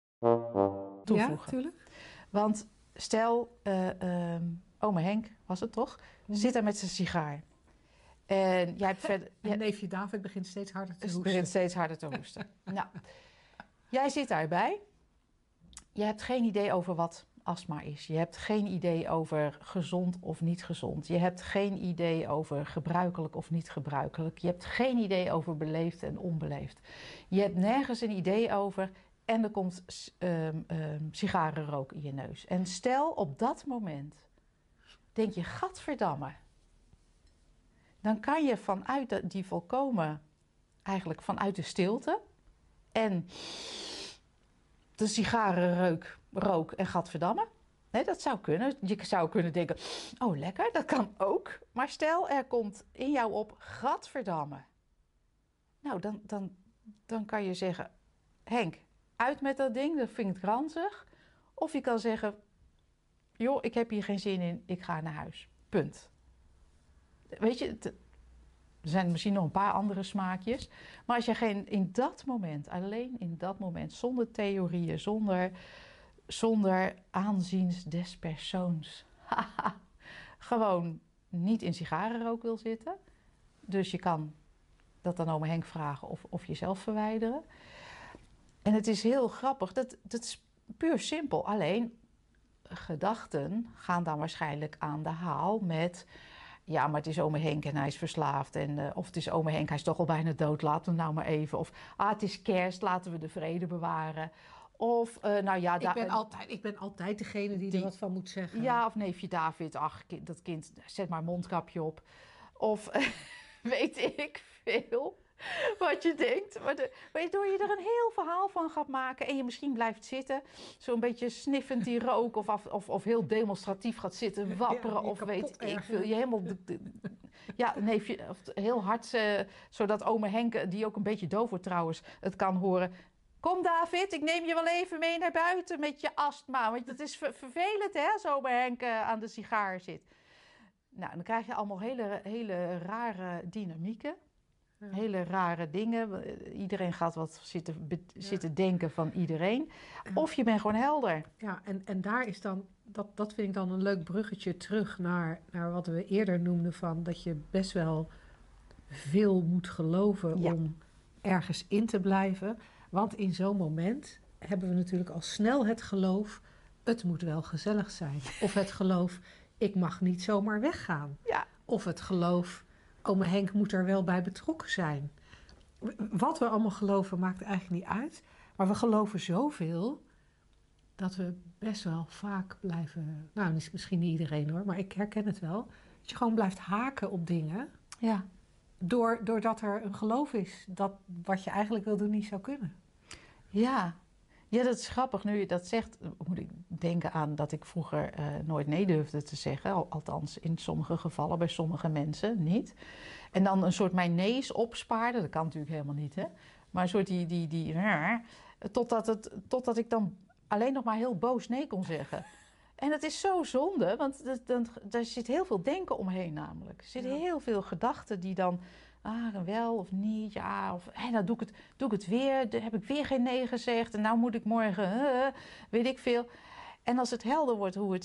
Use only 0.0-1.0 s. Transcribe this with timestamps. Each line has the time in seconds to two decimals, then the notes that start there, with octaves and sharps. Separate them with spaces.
0.23 A#2
0.55 G2